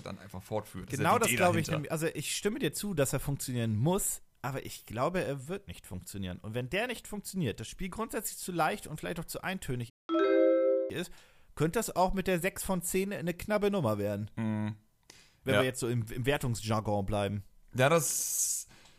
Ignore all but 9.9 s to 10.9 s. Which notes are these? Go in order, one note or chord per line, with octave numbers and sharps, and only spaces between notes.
E4
D#5
G4
C5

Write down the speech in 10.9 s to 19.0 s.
ist, könnte das auch mit der 6 von 10 eine knappe Nummer werden. Wenn Mhm. Ja. wir jetzt so im, im Wertungsjargon bleiben. Ja, das,